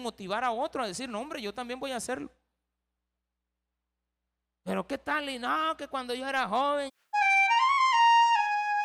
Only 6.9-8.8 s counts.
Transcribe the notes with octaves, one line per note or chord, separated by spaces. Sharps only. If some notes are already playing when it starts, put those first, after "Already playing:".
G#5
G5
A#5
C6
C#6
C6
A#5
G#5